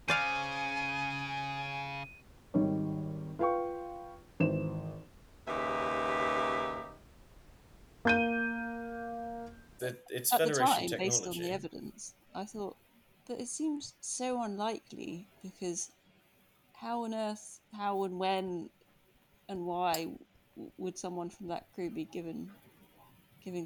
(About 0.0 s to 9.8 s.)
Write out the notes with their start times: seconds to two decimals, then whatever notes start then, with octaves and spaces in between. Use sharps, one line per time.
0.08 C#3 C5 D5 F5 G#5 D#7
2.54 G#1 D#3 G3 C#5
3.39 F4 B4 F5 G5 C#6
4.40 G#1 E3 C5 E7
5.47 D#2 C#3 D#4 G4 B4 E5
8.05 A#3 G6 D#7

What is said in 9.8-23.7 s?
the, it's at the time, technology. based on the evidence, I thought, but it seems so unlikely because how on earth, how and when, and why w- would someone from that crew be given giving